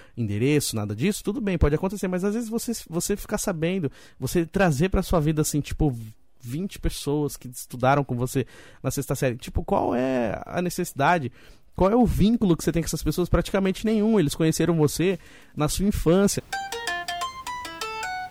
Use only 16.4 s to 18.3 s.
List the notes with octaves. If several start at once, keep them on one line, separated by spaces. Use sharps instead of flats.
G5
A#4
F4
F4
C6
B5
E4
A4
F#5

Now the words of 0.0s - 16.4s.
endereço, nada disso, tudo bem, pode acontecer, mas às vezes você, você ficar sabendo, você trazer para sua vida assim, tipo, 20 pessoas que estudaram com você na sexta série, tipo, qual é a necessidade qual é o vínculo que você tem com essas pessoas? Praticamente nenhum. Eles conheceram você na sua infância.